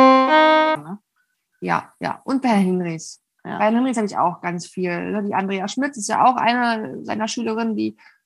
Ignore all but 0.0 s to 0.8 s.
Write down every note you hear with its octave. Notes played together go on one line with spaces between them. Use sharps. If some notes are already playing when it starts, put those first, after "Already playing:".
Already playing: C4
D#4